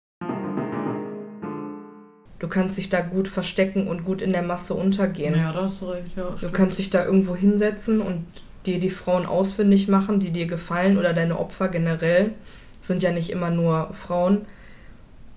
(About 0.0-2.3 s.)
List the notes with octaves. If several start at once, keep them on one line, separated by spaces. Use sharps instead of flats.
F3
C3 D#3 G3
D3 F3
C3 D#3 G#3
A#2 D3
C3 D#3
D3 F3 G#3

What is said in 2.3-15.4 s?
Du kannst dich da gut verstecken und gut in der Masse untergehen. Ja, da hast du recht, ja. Du stimmt. kannst dich da irgendwo hinsetzen und dir die Frauen ausfindig machen, die dir gefallen oder deine Opfer generell. Sind ja nicht immer nur Frauen.